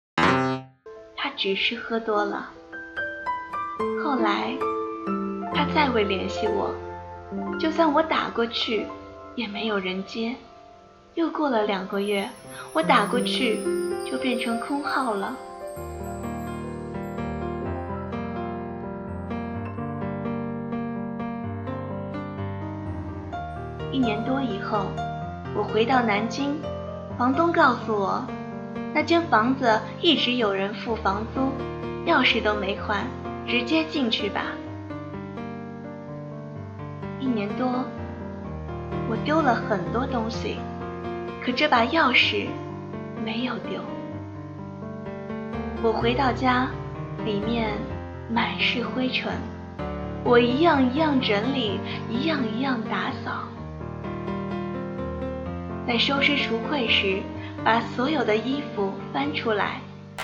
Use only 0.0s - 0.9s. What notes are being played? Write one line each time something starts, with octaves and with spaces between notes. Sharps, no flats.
E2
F#2
C3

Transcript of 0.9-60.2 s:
她只是喝多了。后来，她再未联系我，就算我打过去，也没有人接。又过了两个月，我打过去就变成空号了。一年多以后，我回到南京，房东告诉我，那间房子一直有人付房租，钥匙都没换，直接进去吧。一年多，我丢了很多东西。可这把钥匙没有丢。我回到家，里面满是灰尘，我一样一样整理，一样一样打扫。在收拾橱柜时，把所有的衣服翻出来，